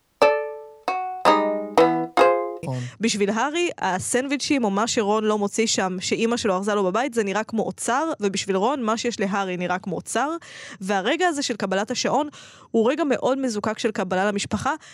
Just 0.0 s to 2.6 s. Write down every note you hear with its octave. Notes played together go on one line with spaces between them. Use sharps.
A4 D5
F#4
G3 G#3 D#4
E3 B3
F4 G#4 C5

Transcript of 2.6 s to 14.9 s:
נכון. בשביל הארי, הסנדוויצ'ים או מה שרון לא מוציא שם, שאימא שלו ארזה לו בבית, זה נראה כמו אוצר, ובשביל רון, מה שיש להארי נראה כמו אוצר. והרגע הזה של קבלת השעון, הוא רגע מאוד מזוקק של קבלה למשפחה,